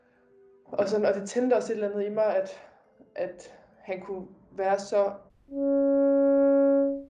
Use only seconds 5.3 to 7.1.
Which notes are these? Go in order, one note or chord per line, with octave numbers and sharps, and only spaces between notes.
C#4